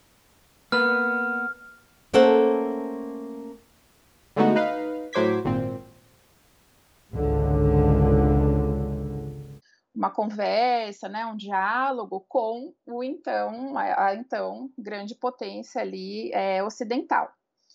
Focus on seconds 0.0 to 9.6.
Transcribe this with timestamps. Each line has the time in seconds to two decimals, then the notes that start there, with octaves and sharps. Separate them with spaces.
0.72 A#3 B3 B4 F6
2.13 A3 A#3 C#4 A4 C5 F#5
4.36 D3 G#3 A3 B3 D#4 F#4
4.56 D#4 B4 F5
5.13 A2 F#3 C5 D6 G#6 B6
5.44 G#1 A#2 C4
7.11 G#1 C#2 D3